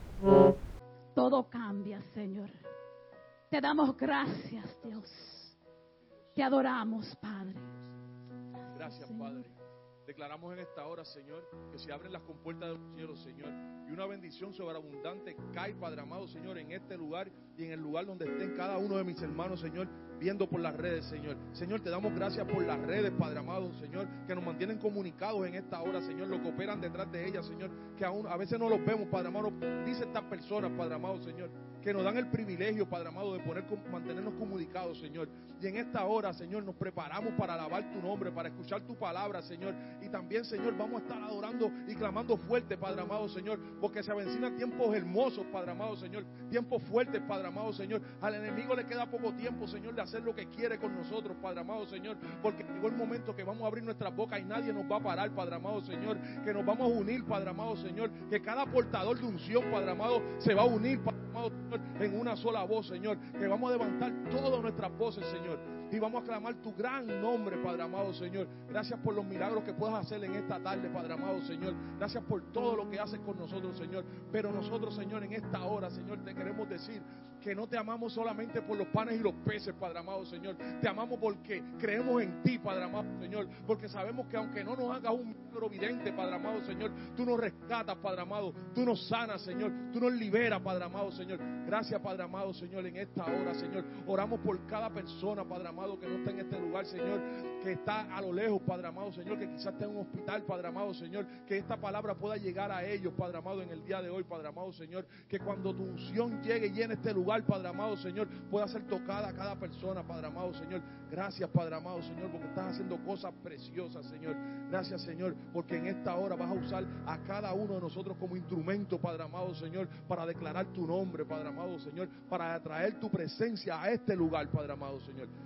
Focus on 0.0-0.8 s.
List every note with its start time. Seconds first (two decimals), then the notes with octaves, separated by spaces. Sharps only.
0.21 G3
0.25 C#3
0.28 F#3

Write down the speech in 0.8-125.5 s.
todo cambia, Señor. Te damos gracias, Dios. Te adoramos, Padre. Gracias, Padre. Declaramos en esta hora, Señor, que se abren las compuertas de los cielos, Señor, y una bendición sobreabundante cae, Padre amado, Señor, en este lugar y en el lugar donde estén cada uno de mis hermanos, Señor, viendo por las redes, Señor. Señor, te damos gracias por las redes, Padre amado, Señor, que nos mantienen comunicados en esta hora, Señor, lo que operan detrás de ellas, Señor, que aún a veces no los vemos, Padre amado, dice estas personas, Padre amado, Señor, que nos dan el privilegio, Padre amado, de poner, mantenernos comunicados, Señor. Y en esta hora, Señor, nos preparamos para alabar tu nombre, para escuchar tu palabra, Señor. Y también, Señor, vamos a estar adorando y clamando fuerte, Padre amado, Señor, porque se avecinan tiempos hermosos, Padre amado, Señor, tiempos fuertes, Padre amado, Señor. Al enemigo le queda poco tiempo, Señor, de hacer lo que quiere con nosotros, Padre amado, Señor, porque llegó el momento que vamos a abrir nuestras bocas y nadie nos va a parar, Padre amado, Señor, que nos vamos a unir, Padre amado, Señor, que cada portador de unción, Padre amado, se va a unir, Padre en una sola voz, Señor, que vamos a levantar todas nuestras voces, Señor, y vamos a clamar tu gran nombre, Padre amado, Señor. Gracias por los milagros que puedas hacer en esta tarde, Padre amado, Señor. Gracias por todo lo que haces con nosotros, Señor. Pero nosotros, Señor, en esta hora, Señor, te queremos decir que no te amamos solamente por los panes y los peces, Padre amado, Señor. Te amamos porque creemos en ti, Padre amado, Señor. Porque sabemos que aunque no nos hagas un milagro evidente, Padre amado, Señor, tú nos rescatas, Padre amado. Tú nos sanas, Señor. Tú nos liberas, Padre amado, Señor. Gracias, Padre amado, Señor, en esta hora, Señor. Oramos por cada persona, Padre amado que no está en este lugar, Señor, que está a lo lejos, Padre amado, Señor, que quizás esté en un hospital, Padre amado, Señor, que esta palabra pueda llegar a ellos, Padre amado, en el día de hoy, Padre amado, Señor, que cuando tu unción llegue y llene este lugar, Padre amado, Señor, pueda ser tocada a cada persona, Padre amado, Señor. Gracias, Padre amado, Señor, porque estás haciendo cosas preciosas, Señor. Gracias, Señor, porque en esta hora vas a usar a cada uno de nosotros como instrumento, Padre amado, Señor, para declarar tu nombre, Padre amado, Señor, para atraer tu presencia a este lugar, Padre amado, Señor.